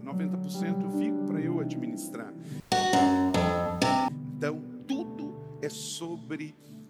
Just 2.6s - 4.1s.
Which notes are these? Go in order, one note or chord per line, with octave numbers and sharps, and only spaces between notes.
F#4
F#2
F2
C3